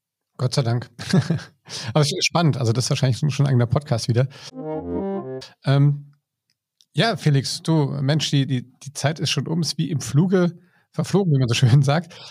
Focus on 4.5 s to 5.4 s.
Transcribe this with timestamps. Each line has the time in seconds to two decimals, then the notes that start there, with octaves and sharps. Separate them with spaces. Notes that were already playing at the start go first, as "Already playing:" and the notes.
4.54 D#3 C4
4.65 D#4
4.73 F2 C#4
4.93 G3 D#4
5.13 C3 F4